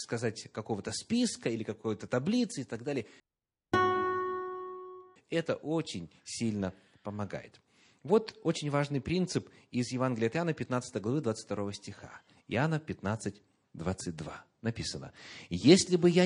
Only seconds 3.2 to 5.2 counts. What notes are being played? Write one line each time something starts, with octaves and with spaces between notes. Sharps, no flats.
F#4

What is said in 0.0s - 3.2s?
сказать, какого-то списка или какой-то таблицы и так далее,